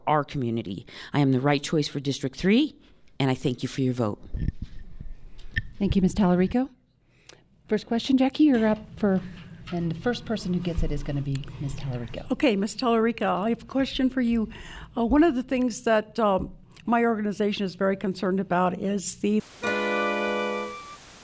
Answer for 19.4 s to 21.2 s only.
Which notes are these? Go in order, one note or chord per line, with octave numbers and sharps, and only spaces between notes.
G#3 D4 F4 B4 D6